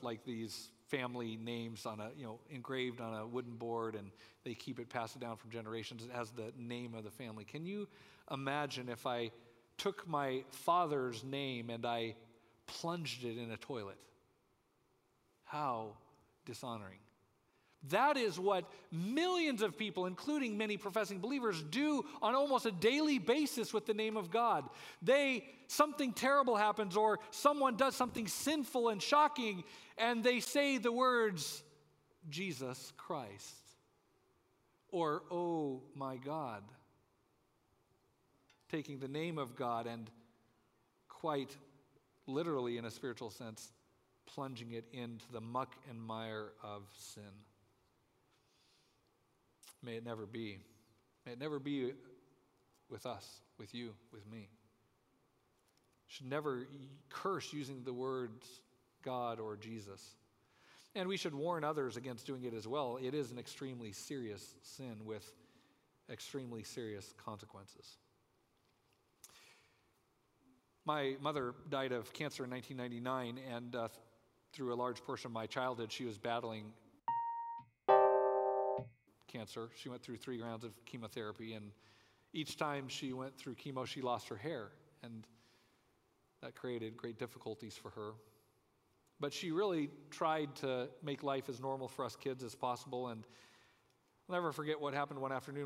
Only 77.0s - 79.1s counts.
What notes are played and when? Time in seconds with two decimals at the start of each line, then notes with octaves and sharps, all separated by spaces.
77.08 A#5
77.89 G4 C5 D5 D#5 G5 A5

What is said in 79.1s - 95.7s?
cancer. She went through three rounds of chemotherapy, and each time she went through chemo, she lost her hair, and that created great difficulties for her. But she really tried to make life as normal for us kids as possible, and I'll never forget what happened one afternoon